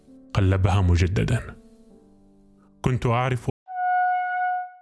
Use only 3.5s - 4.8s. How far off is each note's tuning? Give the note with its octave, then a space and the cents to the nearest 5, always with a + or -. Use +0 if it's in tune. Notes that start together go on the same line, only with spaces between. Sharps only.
F#5 -25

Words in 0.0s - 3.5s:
قلبها مجددا. كنت أعرف